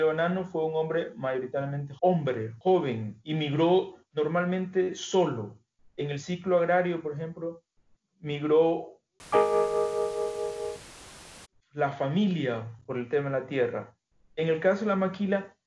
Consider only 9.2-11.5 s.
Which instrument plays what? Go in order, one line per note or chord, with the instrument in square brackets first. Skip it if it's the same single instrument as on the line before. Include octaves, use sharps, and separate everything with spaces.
[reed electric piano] G#4 A#4 D#5 G#5 D6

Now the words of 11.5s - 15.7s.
la familia por el tema de la tierra. En el caso de la maquila,